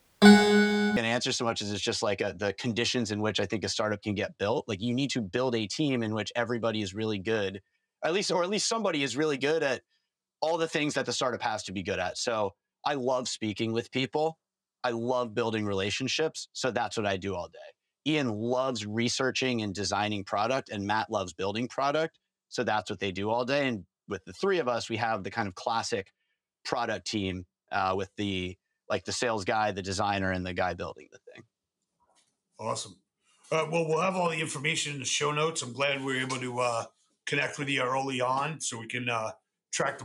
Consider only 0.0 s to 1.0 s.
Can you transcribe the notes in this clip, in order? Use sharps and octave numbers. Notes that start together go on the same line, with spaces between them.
G#3 F#5